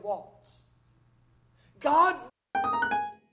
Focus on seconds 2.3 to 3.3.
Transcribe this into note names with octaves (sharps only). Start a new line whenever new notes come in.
G5
D#6
A#5
F#6
G#5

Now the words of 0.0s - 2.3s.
wants. God